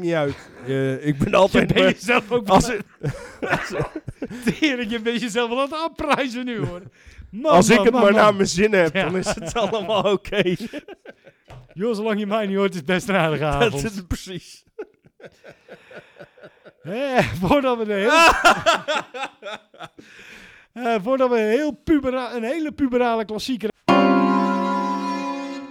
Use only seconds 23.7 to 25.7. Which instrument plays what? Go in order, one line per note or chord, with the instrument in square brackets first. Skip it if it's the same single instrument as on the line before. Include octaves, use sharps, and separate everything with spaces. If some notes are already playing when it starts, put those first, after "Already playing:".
[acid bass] G3 [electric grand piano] C4 C#4 C#6 [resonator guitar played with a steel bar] F4 [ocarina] B5